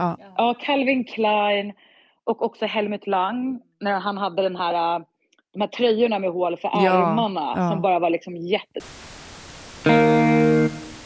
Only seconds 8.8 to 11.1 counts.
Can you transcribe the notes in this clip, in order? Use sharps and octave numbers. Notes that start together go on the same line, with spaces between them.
D#3 A#3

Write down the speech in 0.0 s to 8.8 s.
Ja. ja, Calvin Klein och också Helmut Lang när han hade den här de här tröjorna med hål för armarna som bara var liksom jätte...